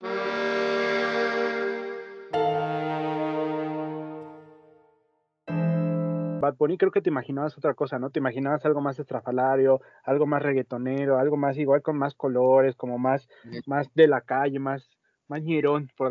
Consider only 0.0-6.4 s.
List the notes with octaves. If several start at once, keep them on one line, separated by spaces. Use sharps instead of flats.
G3 A#3
D#3 A4 F5
E3 G#3 D4 C5 E5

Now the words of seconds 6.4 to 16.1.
Bad Bunny, creo que te imaginabas otra cosa, ¿no? Te imaginabas algo más estrafalario, algo más reggaetonero, algo más igual con más colores, como más, más de la calle, más, más ñerón, por